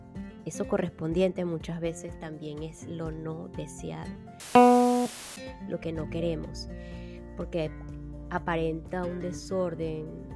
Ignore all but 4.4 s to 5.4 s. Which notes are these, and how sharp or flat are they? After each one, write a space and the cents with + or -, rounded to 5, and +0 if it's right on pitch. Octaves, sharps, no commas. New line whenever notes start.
B3 -10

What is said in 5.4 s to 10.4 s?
lo que no queremos. Porque aparenta un desorden,